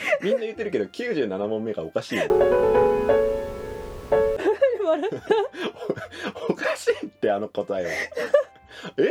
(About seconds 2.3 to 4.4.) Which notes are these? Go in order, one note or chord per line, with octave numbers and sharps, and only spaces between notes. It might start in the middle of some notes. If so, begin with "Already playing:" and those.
Already playing: F#4 G#4 A4 C#5
C#5
B4
A4
G#4 B4
A4 C#5
A4 C#5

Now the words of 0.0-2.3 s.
みんな言ってるけど、97問目がおかしいもん。